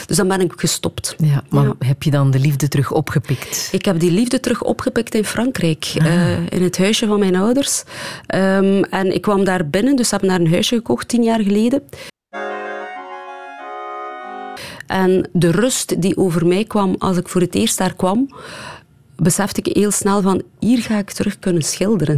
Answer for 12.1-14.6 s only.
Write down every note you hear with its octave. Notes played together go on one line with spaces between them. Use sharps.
G#3 D#4 F#4 C#5 F5
C5 D#5
C#5 F5
F#5 A#5
C#4 F#4 A#5 C6
G#5 C6
F5 G#5
C#4 F4 G#4 D#5 F#5
G#3 C4 F#4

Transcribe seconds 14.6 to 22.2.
En de rust die over mij kwam als ik voor het eerst daar kwam, besefte ik heel snel van hier ga ik terug kunnen schilderen.